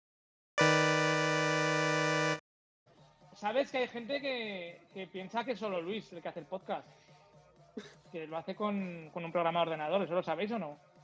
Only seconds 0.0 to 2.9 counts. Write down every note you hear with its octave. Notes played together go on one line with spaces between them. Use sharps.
D#3 B4 D5